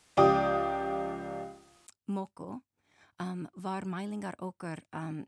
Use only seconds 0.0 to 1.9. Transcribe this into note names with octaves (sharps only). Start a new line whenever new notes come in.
C#2 F3 G4 D5 G5 D#6